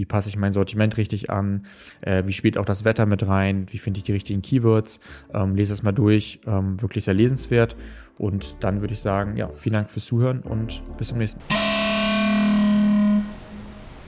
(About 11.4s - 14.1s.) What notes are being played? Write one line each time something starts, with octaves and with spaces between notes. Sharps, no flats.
G#3 E5